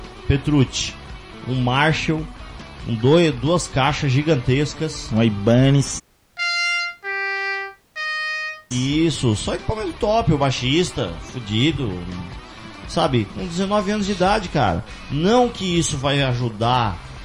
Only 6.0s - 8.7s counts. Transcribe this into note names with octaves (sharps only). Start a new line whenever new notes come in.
F5
G4
D#5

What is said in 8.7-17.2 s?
Isso, só equipamento top, o baixista, fudido, sabe? Com 19 anos de idade, cara. Não que isso vai ajudar